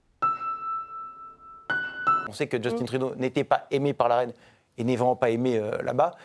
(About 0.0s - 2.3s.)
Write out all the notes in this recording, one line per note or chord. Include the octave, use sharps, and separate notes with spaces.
E6
F#6
E6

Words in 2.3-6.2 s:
on sait que Justin mm. Trudeau n'était pas aimé par la reine et n'est vraiment pas aimé euh, là-bas.